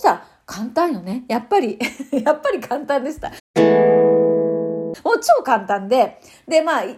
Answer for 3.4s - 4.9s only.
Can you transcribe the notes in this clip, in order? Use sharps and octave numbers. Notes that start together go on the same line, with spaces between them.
E3 G#3 A3 B3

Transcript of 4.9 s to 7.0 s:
もう超簡単で。で、まあ、